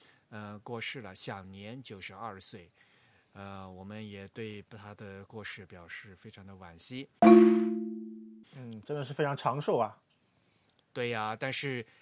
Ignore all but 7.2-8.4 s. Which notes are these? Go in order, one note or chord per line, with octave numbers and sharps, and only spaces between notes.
A3 E4 F4